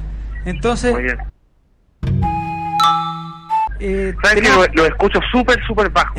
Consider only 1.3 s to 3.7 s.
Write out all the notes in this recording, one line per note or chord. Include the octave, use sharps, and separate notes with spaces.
C2 F#2
E3 G#5
D6 E6
A5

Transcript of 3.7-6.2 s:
eh, ¿Sabes que tenemos- lo, lo escucho súper, súper bajo?